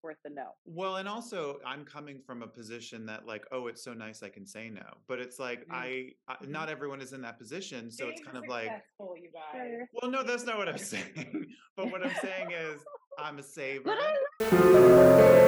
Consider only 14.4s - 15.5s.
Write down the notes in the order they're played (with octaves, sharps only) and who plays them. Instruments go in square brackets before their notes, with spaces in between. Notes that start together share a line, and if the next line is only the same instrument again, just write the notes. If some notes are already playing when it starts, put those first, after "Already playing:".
Already playing: [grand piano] A3
[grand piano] F3 [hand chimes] F#4
[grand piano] C3 [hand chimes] D#5
[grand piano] F2 [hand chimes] C#5
[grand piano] A3 [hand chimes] C5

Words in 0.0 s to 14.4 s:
worth the no. Well, and also I'm coming from a position that like, oh, it's so nice I can say no. But it's like Mm. I, I Mhm. not everyone is in that position, so it's kind of like, you guys. well, no, that's not what I'm saying. but what I'm saying is I'm a saver. But I love